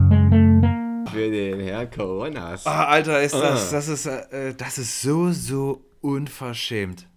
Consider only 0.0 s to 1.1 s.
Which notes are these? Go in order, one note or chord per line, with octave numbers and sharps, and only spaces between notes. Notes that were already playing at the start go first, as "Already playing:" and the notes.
Already playing: F#2 C#3
G#3
A3
A#3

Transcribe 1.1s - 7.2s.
für den Herr Coronas. Ah, Alter, ist das, das ist, äh, das ist so, so unverschämt.